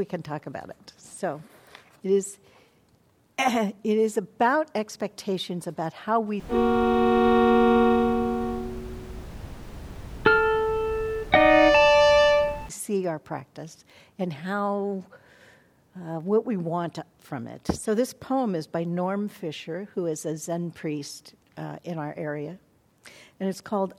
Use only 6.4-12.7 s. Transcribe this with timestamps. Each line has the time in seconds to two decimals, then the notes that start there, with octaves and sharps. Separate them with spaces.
6.50 A#3 F#4
10.26 A4 F6
11.34 D#4 D5 D#5 F#5
11.74 A5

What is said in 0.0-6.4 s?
we can talk about it. So it is, it is about expectations about how we